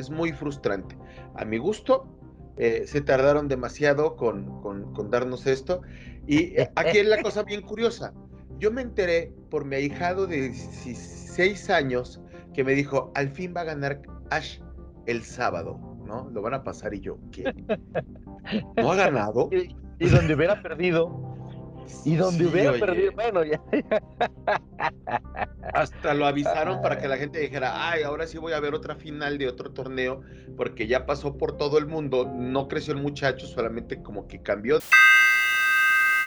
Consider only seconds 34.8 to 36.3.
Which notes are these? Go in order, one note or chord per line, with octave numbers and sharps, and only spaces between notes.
D#6 G6 B6 C7 E7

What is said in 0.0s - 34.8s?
Es muy frustrante. A mi gusto, eh, se tardaron demasiado con, con, darnos esto. Y aquí es la cosa bien curiosa. Yo me enteré por mi ahijado de 16 años que me dijo, al fin va a ganar Ash el sábado, ¿no? Lo van a pasar y yo, ¿qué? ¿No ha ganado? Y, donde hubiera perdido. Y donde hubiera perdido, bueno, ya. Hasta lo avisaron para que la gente dijera, ay, ahora sí voy a ver otra final de otro torneo, porque ya pasó por todo el mundo, no creció el muchacho, solamente como que cambió,